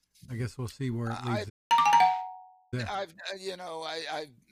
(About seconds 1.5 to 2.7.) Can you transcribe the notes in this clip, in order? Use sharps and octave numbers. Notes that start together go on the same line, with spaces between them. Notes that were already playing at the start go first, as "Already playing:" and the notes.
A#5
D6
G#5
A#5
F#5